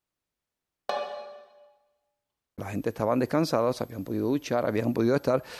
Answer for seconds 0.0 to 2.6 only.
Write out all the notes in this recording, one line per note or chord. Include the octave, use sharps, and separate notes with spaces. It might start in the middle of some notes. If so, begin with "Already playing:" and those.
D5 G#5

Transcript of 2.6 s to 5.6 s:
la gente estaban descansados, habían podido duchar, habían podido estar